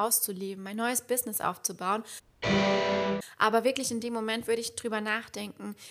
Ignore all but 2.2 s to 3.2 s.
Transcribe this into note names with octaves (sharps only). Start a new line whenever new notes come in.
G3 B4 D5 E5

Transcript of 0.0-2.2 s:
auszuleben, mein neues Business aufzubauen.